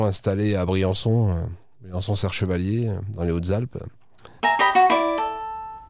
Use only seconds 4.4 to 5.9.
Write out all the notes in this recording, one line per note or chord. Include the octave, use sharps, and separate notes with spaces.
E5 G#5 A#5
G4 D#5 B5
F#4
E4 D5
A4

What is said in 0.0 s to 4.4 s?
ans installé à Briançon, Briançon-Serre-Chevalier, dans les Hautes-Alpes.